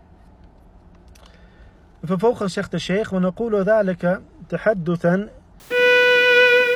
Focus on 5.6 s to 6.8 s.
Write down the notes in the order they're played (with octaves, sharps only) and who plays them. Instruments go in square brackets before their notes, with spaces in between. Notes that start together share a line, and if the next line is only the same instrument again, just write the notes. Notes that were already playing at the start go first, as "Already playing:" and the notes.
[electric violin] B4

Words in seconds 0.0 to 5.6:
Vervolgens zegt de sheikh, وَنَقُولُ ذَلِكَ تَحَدُّثًا